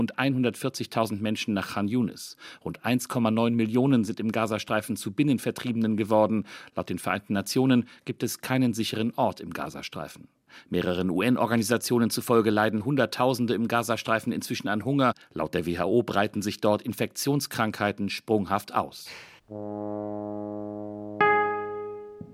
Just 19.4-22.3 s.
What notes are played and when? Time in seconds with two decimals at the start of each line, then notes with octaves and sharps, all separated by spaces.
19.50 G#2
21.21 G#4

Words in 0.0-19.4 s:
rund 140.000 Menschen nach Khan Yunis. Rund 1,9 Millionen sind im Gazastreifen zu Binnenvertriebenen geworden. Laut den Vereinten Nationen gibt es keinen sicheren Ort im Gazastreifen. Mehreren UN-Organisationen zufolge leiden Hunderttausende im Gazastreifen inzwischen an Hunger. Laut der WHO breiten sich dort Infektionskrankheiten sprunghaft aus.